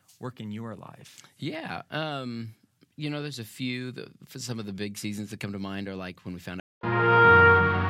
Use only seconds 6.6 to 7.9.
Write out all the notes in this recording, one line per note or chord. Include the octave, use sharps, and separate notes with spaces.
A#2 F3 G#3 A#4
F#2 D#3 F#3 A#3
F#2 D#3 F#3 A#3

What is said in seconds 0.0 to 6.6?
work in your life? Yeah. Um, you know, there's a few. The, some of the big seasons that come to mind are like when we found